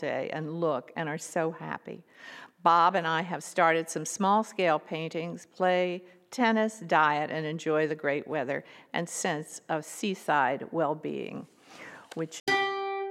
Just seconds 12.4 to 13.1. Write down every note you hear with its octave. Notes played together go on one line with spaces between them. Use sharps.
G4